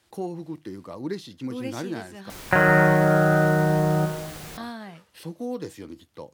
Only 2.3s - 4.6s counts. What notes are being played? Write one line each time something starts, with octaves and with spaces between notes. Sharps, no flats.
D#3 F#3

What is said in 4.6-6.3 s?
はい。そこですよねきっと。